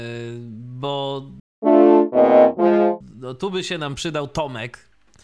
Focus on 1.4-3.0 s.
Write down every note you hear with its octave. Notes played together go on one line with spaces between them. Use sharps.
A3 D4 F4
E2 B2 A#3 C4 D#5
F3 G#3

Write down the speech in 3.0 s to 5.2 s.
no, tu by się nam przydał Tomek,